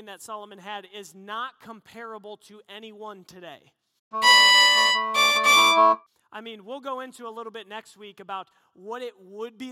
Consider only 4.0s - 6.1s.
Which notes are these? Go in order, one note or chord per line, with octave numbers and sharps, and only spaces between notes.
A3
B5
D5
D5
A3
A3
D5 D6
A3
D6
E4
A3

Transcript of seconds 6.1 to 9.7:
I mean, we'll go into a little bit next week about what it would be